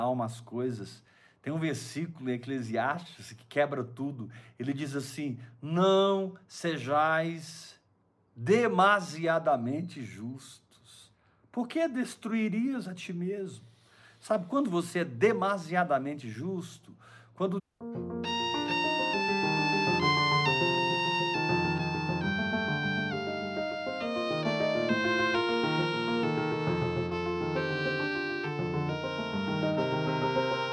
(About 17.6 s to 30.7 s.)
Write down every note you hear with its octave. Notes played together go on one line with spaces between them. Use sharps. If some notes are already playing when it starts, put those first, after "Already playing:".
A#3
F2
A#3
A#3 A#5
A#2
D4
F3 A#5
D#4
C4
G3 A5
G3
D#3
D4
G3
F2
D3 C6
D4
D3
C3 A#5
F3
F3
F3
F3
F3
D#3 A5
F2
D#3
D#3 A5
D#3
F2
G2 G5
A3
A3
D3
G2
A3
G3 F5
D#4
G3
D#4
D#4
C4
A#3 D#5
F4
D#3
A3 D5
D#4
A#2
A2 C5
F4
F4
F4 A#4
A#3
D#3
F3
A#2
A#3
D#3 A4
D#3
D#3
F2
F2
F2
F4 A4
F4
D#3
C4 G4
D3
C4
D4
F4
F4
D3 A4
F2
D3
D#4 A#4
C4
A3
G2
D#3
D#4
C3 A#4
D#3
C3
C3
C4
C4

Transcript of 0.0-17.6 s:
alma as coisas. Tem um versículo em Eclesiastes que quebra tudo. Ele diz assim: Não sejais demasiadamente justos. Por que destruirias a ti mesmo? Sabe, quando você é demasiadamente justo, quando